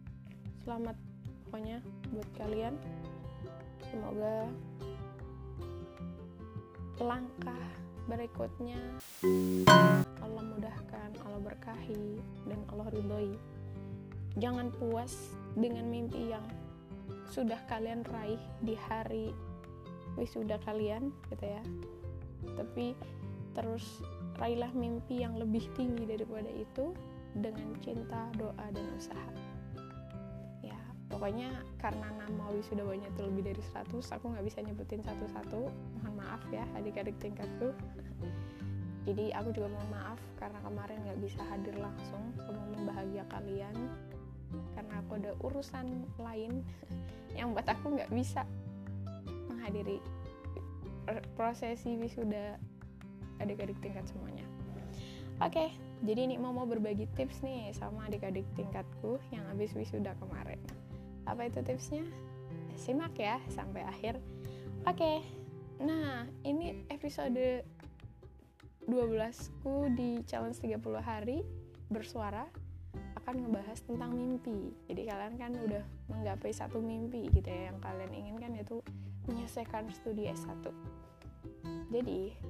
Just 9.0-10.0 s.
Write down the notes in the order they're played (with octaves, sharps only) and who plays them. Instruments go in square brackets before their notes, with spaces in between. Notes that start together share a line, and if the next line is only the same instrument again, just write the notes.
[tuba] F#2 [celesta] F#4
[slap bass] C#3 F#3 [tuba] F3 [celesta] D#5 [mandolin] C6 F#6